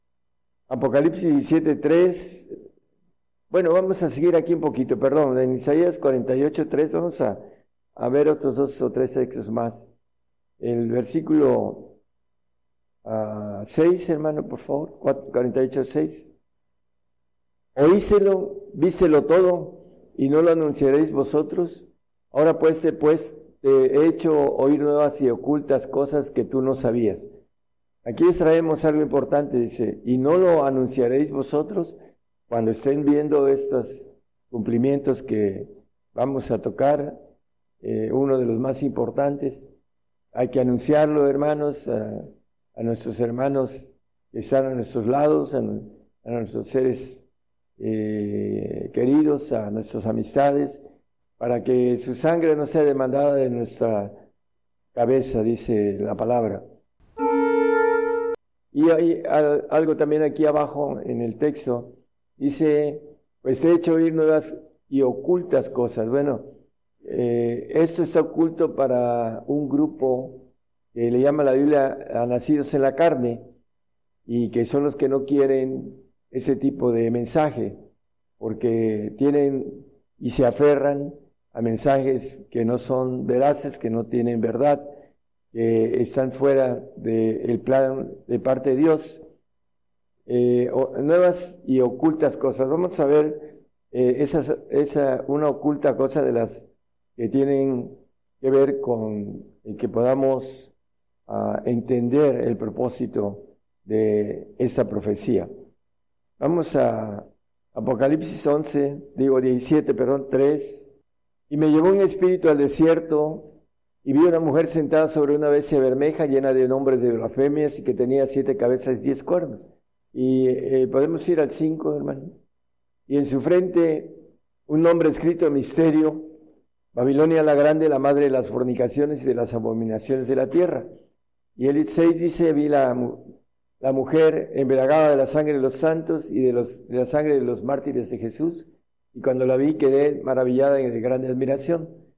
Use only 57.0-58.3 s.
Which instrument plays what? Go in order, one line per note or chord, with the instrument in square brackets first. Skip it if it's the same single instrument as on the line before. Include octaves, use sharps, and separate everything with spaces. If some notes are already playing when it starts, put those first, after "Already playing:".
[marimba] C#4 A5 [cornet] A4 [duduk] A#4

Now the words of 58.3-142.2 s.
Y hay algo también aquí abajo en el texto, dice, pues he hecho oír nuevas y ocultas cosas. Bueno, eh, esto está oculto para un grupo que le llama la Biblia a nacidos en la carne y que son los que no quieren ese tipo de mensaje porque tienen y se aferran a mensajes que no son veraces, que no tienen verdad, que están fuera del plan de parte de Dios. Eh, nuevas y ocultas cosas. Vamos a ver eh, esa, una oculta cosa de las que tienen que ver con el que podamos ah, entender el propósito de esta profecía. Vamos a Apocalipsis 11, digo 17, perdón, 3, y me llevó un espíritu al desierto y vi una mujer sentada sobre una bestia bermeja llena de nombres de blasfemias y que tenía siete cabezas y diez cuernos. Y eh, podemos ir al cinco, hermano. Y en su frente un nombre escrito de misterio, Babilonia la grande, la madre de las fornicaciones y de las abominaciones de la tierra. Y el 6 dice, vi la, la mujer embriagada de la sangre de los santos y de, los, de la sangre de los mártires de Jesús y cuando la vi quedé maravillada y de grande admiración.